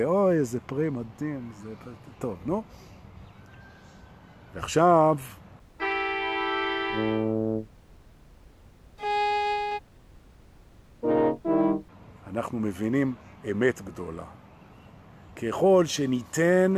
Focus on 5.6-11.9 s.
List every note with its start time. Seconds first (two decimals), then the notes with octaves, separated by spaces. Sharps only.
5.81 E4 G4 A4
6.92 A2
9.01 G#4
11.03 A#2 C#3 A#3 D#4 A#4
11.46 D#3 G3 E4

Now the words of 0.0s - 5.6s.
אוי, איזה פרי מדהים, זה... טוב, נו. ועכשיו